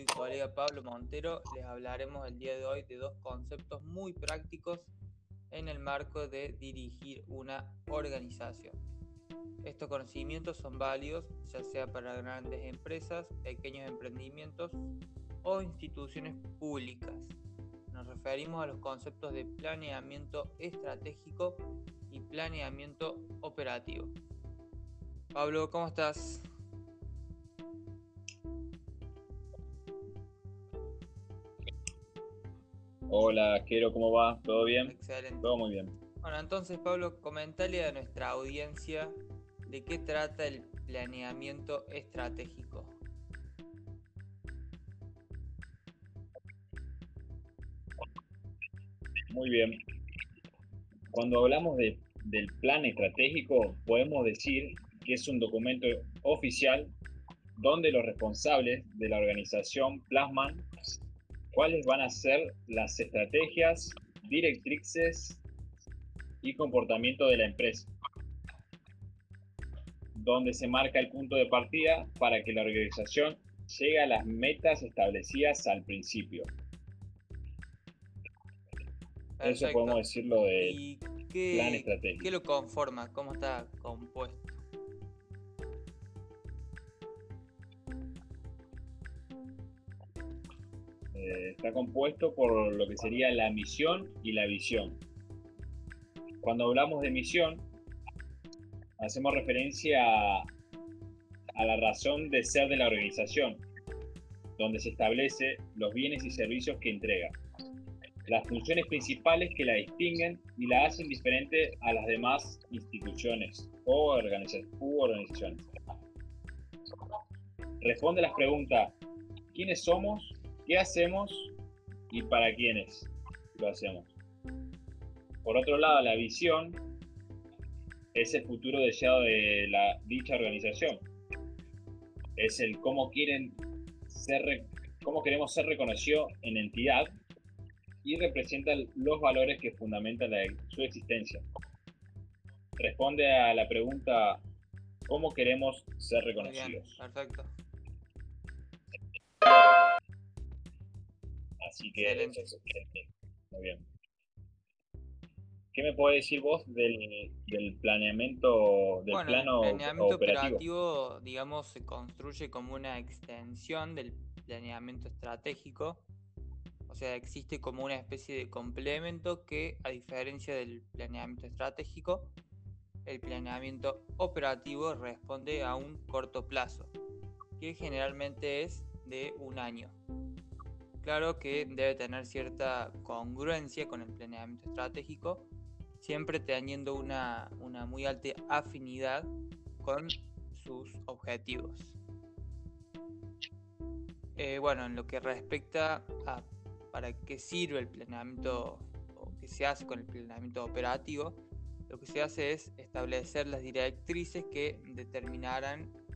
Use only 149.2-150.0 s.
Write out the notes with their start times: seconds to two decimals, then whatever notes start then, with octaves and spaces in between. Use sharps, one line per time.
149.42 D#5
149.46 F5
149.50 C5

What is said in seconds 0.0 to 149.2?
y colega Pablo Montero les hablaremos el día de hoy de dos conceptos muy prácticos en el marco de dirigir una organización. Estos conocimientos son válidos ya sea para grandes empresas, pequeños emprendimientos o instituciones públicas. Nos referimos a los conceptos de planeamiento estratégico y planeamiento operativo. Pablo, ¿cómo estás? Hola, Quiero, ¿cómo va? ¿Todo bien? Excelente. Todo muy bien. Bueno, entonces, Pablo, comentale a nuestra audiencia de qué trata el planeamiento estratégico. Muy bien. Cuando hablamos de, del plan estratégico, podemos decir que es un documento oficial donde los responsables de la organización plasman cuáles van a ser las estrategias, directrices y comportamiento de la empresa, donde se marca el punto de partida para que la organización llegue a las metas establecidas al principio. Eso podemos decirlo del plan estratégico. ¿Qué lo conforma? ¿Cómo está compuesto? Eh, está compuesto por lo que sería la misión y la visión. Cuando hablamos de misión, hacemos referencia a, la razón de ser de la organización, donde se establece los bienes y servicios que entrega, las funciones principales que la distinguen y la hacen diferente a las demás instituciones o organizaciones. Responde a las preguntas, ¿quiénes somos? ¿Qué hacemos y para quiénes lo hacemos? Por otro lado, la visión es el futuro deseado de la dicha organización. Es el cómo quieren ser, cómo queremos ser reconocidos en entidad y representa los valores que fundamentan su existencia. Responde a la pregunta ¿cómo queremos ser reconocidos? perfecto.